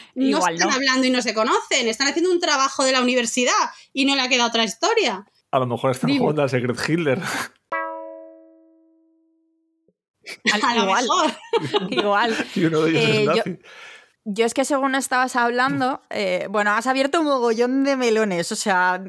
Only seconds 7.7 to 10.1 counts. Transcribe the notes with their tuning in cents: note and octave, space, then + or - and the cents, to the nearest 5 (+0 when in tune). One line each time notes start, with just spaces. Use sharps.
E4 -25 C#5 +0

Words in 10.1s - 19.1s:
A lo Igual. mejor. Igual. y uno de ellos Eh, es yo- nazi. Yo es que según estabas hablando, eh, bueno, has abierto un mogollón de melones, o sea,